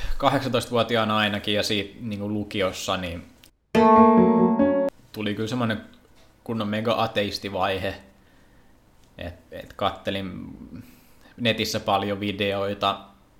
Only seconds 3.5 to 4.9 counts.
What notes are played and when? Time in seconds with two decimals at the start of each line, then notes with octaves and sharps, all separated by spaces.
3.75 A3 A#3
3.96 A#3
4.17 F#3
4.38 F#3
4.59 C#4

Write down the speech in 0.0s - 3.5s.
18-vuotiaana ainakin ja siitä niin kuin lukiossa, niin